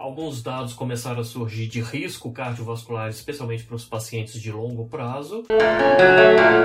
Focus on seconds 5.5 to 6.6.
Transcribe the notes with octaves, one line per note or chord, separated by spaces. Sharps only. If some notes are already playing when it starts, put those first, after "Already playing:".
Already playing: A3
A#2
C#4
F#3
A3
A#2